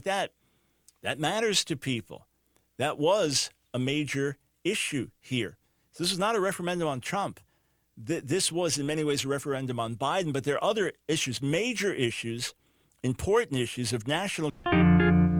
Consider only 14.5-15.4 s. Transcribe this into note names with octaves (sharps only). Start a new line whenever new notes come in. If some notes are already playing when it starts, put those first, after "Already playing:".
F4
F2 D3 F3 D#4 G4
F4 G#4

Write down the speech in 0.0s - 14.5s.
that. That matters to people. That was a major issue here. So this was not a referendum on Trump. This was, in many ways, a referendum on Biden, but there are other issues, major issues, important issues of national